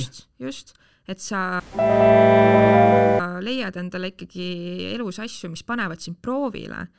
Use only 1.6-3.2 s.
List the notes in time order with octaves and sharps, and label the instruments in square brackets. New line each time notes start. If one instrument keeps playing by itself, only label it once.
[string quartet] A2 E3 G3 [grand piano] E5
[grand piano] D#5
E5
D#5
F5
B4